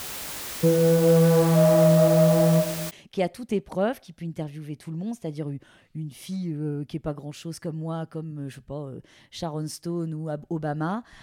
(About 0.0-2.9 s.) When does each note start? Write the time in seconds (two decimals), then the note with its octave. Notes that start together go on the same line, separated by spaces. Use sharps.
0.63 E3 B4
1.54 D#5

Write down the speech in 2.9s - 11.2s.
qui a toute épreuve, qui peut interviewer tout le monde, c'est-à-dire une, fille euh, qui est pas grand-chose comme moi, comme, euh, je sais pas, Sharon Stone ou Obama.